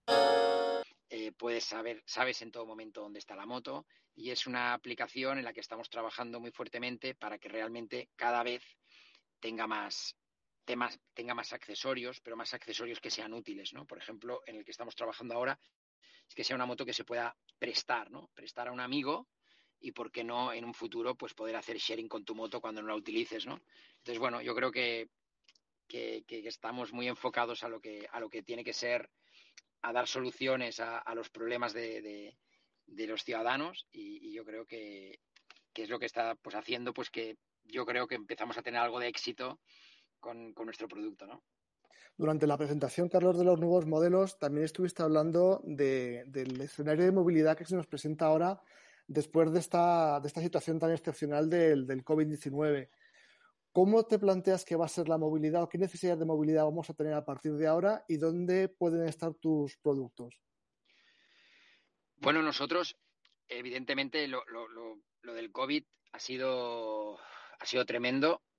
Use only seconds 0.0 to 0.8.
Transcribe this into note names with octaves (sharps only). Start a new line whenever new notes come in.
A#3 C#4 D4 F#4 G#4 A4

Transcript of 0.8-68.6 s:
eh, puedes saber, sabes en todo momento dónde está la moto y es una aplicación en la que estamos trabajando muy fuertemente para que realmente cada vez tenga más, temas, tenga más accesorios, pero más accesorios que sean útiles, ¿no? Por ejemplo, en el que estamos trabajando ahora es que sea una moto que se pueda prestar, ¿no? Prestar a un amigo y por qué no en un futuro pues poder hacer sharing con tu moto cuando no la utilices, ¿no? Entonces, bueno, yo creo que, que, estamos muy enfocados a lo que, a lo que tiene que ser, a dar soluciones a, los problemas de, de, los ciudadanos y, yo creo que, que, es lo que está pues haciendo pues que yo creo que empezamos a tener algo de éxito con, con nuestro producto, ¿no? Durante la presentación, Carlos, de los nuevos modelos, también estuviste hablando de, del escenario de movilidad que se nos presenta ahora después de esta, de esta situación tan excepcional del, del COVID-19. ¿Cómo te planteas que va a ser la movilidad o qué necesidad de movilidad vamos a tener a partir de ahora y dónde pueden estar tus productos? Bueno, nosotros, evidentemente, lo, lo, lo, del COVID ha sido, ha sido tremendo.